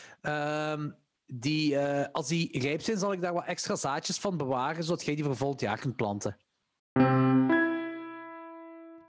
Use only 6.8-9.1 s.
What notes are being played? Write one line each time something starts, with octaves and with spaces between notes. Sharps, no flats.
C3 C4
E4 G#6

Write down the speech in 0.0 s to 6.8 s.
Ehm, die, eh, als die rijp zijn, zal ik daar wat extra zaadjes van bewaren, zodat jij die voor volgend jaar kunt planten.